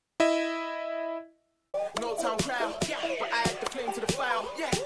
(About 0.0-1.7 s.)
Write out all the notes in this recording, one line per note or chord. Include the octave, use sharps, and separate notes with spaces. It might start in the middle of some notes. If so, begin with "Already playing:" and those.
E4 D#5 E5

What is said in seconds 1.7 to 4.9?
No town crowd. Yeah, but I add the flame to the file. Yeah,